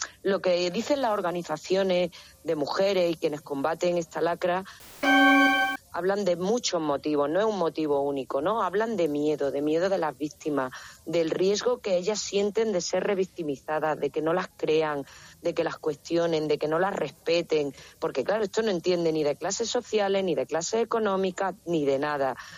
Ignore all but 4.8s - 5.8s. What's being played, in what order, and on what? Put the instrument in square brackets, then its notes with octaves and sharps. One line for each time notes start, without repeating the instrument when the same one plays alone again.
[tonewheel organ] C#4 C#6 [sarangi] G5